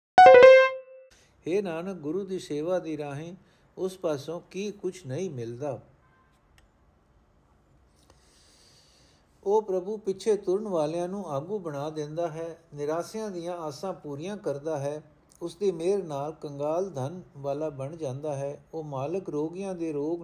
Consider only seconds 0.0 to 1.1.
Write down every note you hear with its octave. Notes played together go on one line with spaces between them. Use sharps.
F#5
C5
B4
C5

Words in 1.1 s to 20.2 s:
हे ਨਾਨਕ ਗੁਰੂ ਦੀ ਸੇਵਾ ਦੀ ਰਾਹੀਂ ਉਸ ਪਾਸੋਂ ਕੀ ਕੁਝ ਨਹੀਂ ਮਿਲਦਾ ਉਹ ਪ੍ਰਭੂ ਪਿੱਛੇ ਤੁਰਨ ਵਾਲਿਆਂ ਨੂੰ ਆਗੂ ਬਣਾ ਦਿੰਦਾ ਹੈ ਨਿਰਾਸਿਆਂ ਦੀਆਂ ਆਸਾਂ ਪੂਰੀਆਂ ਕਰਦਾ ਹੈ ਉਸ ਦੀ ਮਿਹਰ ਨਾਲ ਕੰਗਾਲ ਧਨ ਵਾਲਾ ਬਣ ਜਾਂਦਾ ਹੈ ਉਹ ਮਾਲਕ ਰੋਗੀਆਂ ਦੇ ਰੋਗ